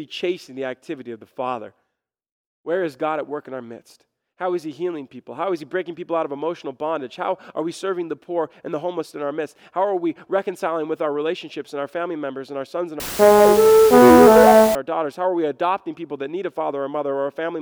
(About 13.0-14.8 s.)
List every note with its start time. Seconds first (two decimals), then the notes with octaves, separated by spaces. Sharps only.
13.20 G#3 D#5
13.38 D#5
13.46 F#4
13.55 A4
13.91 B3 G#4
14.00 F#4
14.10 E4
14.18 G#4
14.27 A3 A4
14.36 B4
14.45 F#5
14.54 E5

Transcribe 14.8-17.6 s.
our daughters? How are we adopting people that need a father or a mother or a family